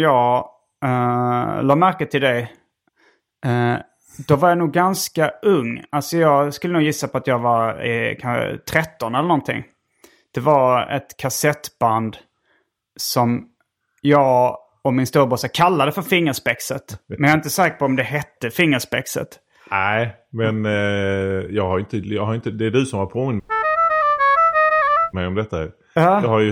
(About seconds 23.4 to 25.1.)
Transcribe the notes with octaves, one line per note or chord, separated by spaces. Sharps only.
A4
D#5
E5
D#5
D5
C#5
E5
D#5
D#5
C#5
D5
E5